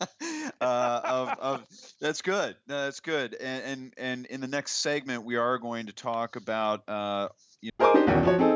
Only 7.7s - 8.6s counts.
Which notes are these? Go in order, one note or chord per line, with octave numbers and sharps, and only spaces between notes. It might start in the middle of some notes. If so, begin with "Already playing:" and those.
G#4 A#4 C5 D#5 G#5 D6
D4 D#4 G4 C5 D#5
B1 E2 D#3 C#4 F#4
F3 F#4 C#5
C4 D#4 G#4 A4